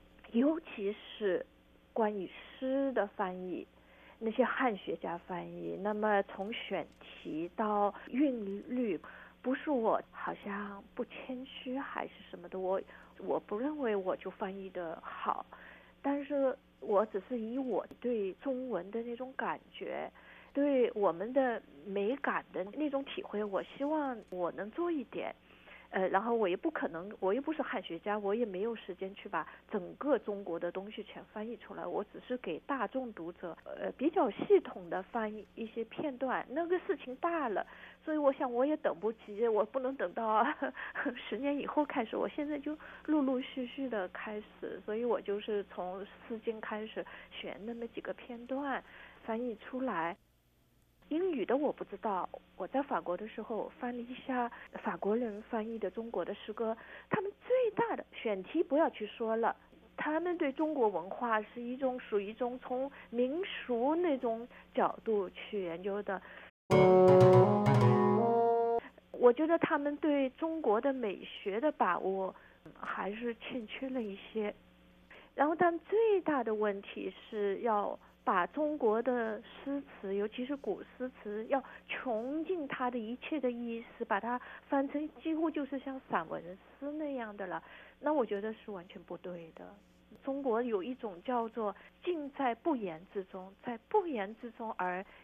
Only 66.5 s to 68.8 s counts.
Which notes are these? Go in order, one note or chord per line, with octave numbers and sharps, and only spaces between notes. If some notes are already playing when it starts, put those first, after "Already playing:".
D2 D3 F#3
C#3
C3
B2
G#3
C#3
C3
B2
A#3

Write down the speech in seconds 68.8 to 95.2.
我觉得他们对中国的美学的把握还是欠缺了一些，然后他们最大的问题是要。把中国的诗词，尤其是古诗词，要穷尽它的一切的意思，把它翻成几乎就是像散文诗那样的了。那我觉得是完全不对的。中国有一种叫做“尽在不言之中”，在不言之中而，